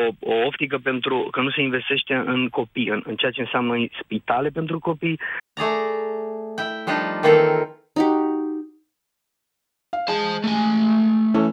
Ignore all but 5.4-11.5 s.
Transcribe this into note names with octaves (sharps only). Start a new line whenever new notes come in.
A3 G#4 D5 A#5
E4 G5
F3 G3 D4 D#4 F4
D#3 E3 A#3 C4 F4 A4
D#4 F#4 G4
F5
G#3 C5 A5
A3 G#5
E3 C#4 A4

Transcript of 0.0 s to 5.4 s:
o optică pentru că nu se investește în copii, în, în ceea ce înseamnă spitale pentru copii,